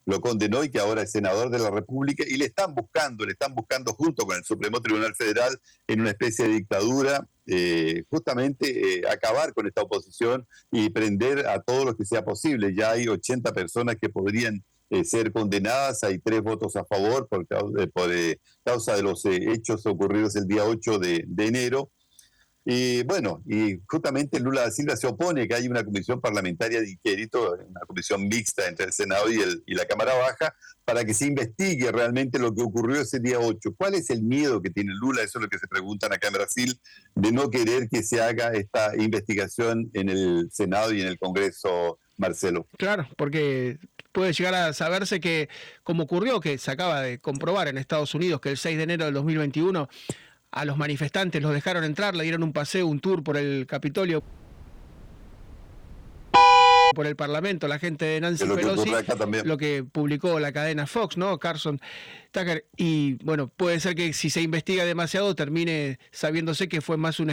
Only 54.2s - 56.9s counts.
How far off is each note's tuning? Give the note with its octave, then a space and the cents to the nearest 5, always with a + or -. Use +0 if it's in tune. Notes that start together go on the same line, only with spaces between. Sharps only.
B4 +0 G#5 -40